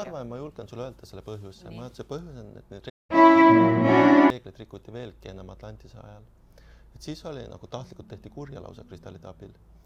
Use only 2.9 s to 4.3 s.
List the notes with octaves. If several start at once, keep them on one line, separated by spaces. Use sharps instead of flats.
C#4 E4
A#2 F#3
C#4 D4 E4 F#4